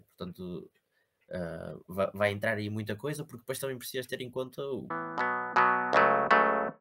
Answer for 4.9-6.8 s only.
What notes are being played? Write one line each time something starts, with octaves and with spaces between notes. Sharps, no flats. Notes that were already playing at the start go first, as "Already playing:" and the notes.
Already playing: A2 E3 B3
B2 F#3 B3
B2 F#3 B3
C#2 C#3 F#3 A3
C#2 C#3 F#3 A3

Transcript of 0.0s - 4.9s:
Portanto, ah, vai, vai entrar aí muita coisa, porque depois também precisas ter em conta o